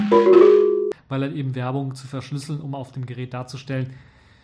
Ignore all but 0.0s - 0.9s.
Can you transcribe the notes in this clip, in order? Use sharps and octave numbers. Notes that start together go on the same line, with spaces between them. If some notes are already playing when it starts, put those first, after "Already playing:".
Already playing: G#3
F4 A#4
F#4
F4
G#4